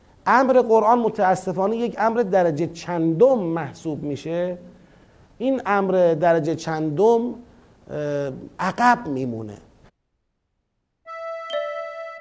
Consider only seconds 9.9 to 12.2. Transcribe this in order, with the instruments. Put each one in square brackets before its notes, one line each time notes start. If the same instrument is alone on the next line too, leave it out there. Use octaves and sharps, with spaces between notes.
[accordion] E5
[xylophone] D5 G7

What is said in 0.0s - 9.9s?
امر قرآن متاسفانه یک امر درجه چندم محسوب میشه این امر درجه چندم عقب میمونه.